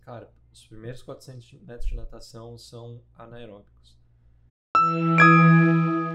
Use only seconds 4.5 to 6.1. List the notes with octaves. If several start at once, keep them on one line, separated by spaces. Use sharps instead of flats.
E3 E6
D#6 G#6 D7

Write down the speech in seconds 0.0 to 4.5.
cara, os primeiros 400 metros de natação são anaeróbicos.